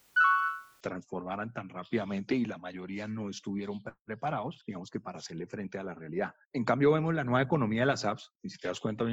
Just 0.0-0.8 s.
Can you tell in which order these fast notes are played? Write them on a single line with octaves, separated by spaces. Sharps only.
F#6 E6 C#6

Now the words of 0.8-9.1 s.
transformaran tan rápidamente y la mayoría no estuvieron preparados, digamos que para hacerle frente a la realidad. En cambio vemos la nueva economía de las apps, y si te das cuenta hoy